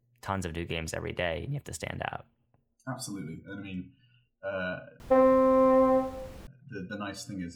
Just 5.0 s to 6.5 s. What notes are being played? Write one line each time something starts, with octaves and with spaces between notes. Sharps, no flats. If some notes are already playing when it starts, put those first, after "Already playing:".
C4